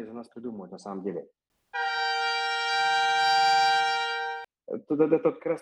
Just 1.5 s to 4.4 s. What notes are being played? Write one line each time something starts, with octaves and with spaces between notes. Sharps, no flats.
A#4 G5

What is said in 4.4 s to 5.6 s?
Это, это, это как раз